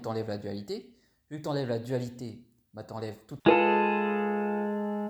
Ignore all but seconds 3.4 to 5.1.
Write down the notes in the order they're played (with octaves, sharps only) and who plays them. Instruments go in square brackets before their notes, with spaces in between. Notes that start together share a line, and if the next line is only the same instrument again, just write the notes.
[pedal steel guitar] G#3 G#4 A4 [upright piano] F4 B4 A5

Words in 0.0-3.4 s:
tu enlèves la dualité, Vu que tu enlèves la dualité, bah, tu enlèves tout